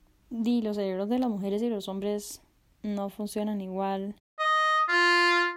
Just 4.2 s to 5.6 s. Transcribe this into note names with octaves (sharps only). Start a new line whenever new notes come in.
D#5
F4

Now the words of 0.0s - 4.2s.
di los cerebros de las mujeres y los hombres no funcionan igual